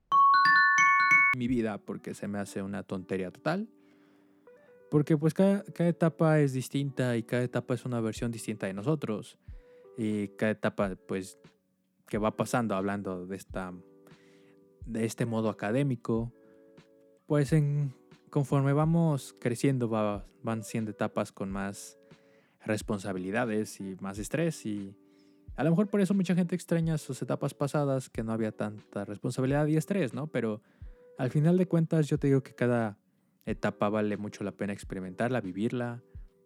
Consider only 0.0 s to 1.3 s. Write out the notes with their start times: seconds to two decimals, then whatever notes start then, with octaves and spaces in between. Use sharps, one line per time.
0.12 C#6
0.34 F#6
0.45 A6
0.56 F#6
0.78 C#6 C#7
1.00 F#6
1.11 C#7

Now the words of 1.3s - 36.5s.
mi vida porque se me hace una tontería total. Porque pues cada, cada, etapa es distinta y cada etapa es una versión distinta de nosotros. Y cada etapa pues que va pasando hablando de, esta, de este modo académico, pues en, conforme vamos creciendo va, van siendo etapas con más responsabilidades y más estrés y a lo mejor por eso mucha gente extraña sus etapas pasadas que no había tanta responsabilidad y estrés, ¿no? Pero al final de cuentas yo te digo que cada etapa vale mucho la pena experimentarla, vivirla,